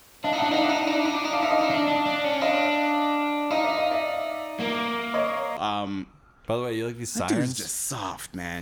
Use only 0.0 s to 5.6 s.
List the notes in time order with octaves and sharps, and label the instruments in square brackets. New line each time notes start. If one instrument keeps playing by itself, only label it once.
[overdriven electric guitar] D4 [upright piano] D#5 F5
[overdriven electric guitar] D#4
[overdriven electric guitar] D4 [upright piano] E5 F#5
[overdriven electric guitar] D#4 [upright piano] D#5 F5
[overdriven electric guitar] D4
[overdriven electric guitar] D#4 [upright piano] E5 F#5
[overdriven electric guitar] D4
D#4
D4
D#4
D4
D#4
[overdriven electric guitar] D4 [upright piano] F5
[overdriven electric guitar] D#4 [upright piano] E5
[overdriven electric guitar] D4 [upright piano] D#5 F5
[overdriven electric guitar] D#4
D4
D4
D4
C#4
[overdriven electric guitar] D4 [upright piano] D#5 F5
[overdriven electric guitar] D#4 [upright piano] D#5 F5
[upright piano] D5 E5
D#5 F5
D5 E5
[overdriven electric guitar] A#3
[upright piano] C#5 D#5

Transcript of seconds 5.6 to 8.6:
Um, By the way, you like these that sirens? dude's just soft, man.